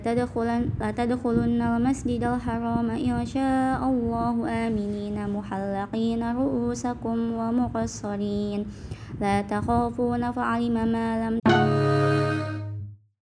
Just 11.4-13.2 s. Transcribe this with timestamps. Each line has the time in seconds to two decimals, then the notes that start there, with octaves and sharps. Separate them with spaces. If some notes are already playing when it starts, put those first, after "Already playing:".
11.46 G#2 C#3 A3 D#4 F4 F#5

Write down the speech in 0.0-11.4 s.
تدخلن لا تدخلن المسجد الحرام إن شاء الله آمنين محلقين رؤوسكم ومقصرين لا تخافون فعلم ما لم